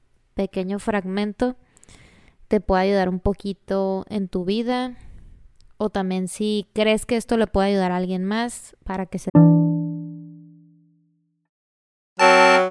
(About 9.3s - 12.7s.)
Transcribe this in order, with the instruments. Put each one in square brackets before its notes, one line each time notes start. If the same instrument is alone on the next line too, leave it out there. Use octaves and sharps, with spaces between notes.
[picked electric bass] E3 D4
[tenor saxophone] F#3 [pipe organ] C4 A#4 [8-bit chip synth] A5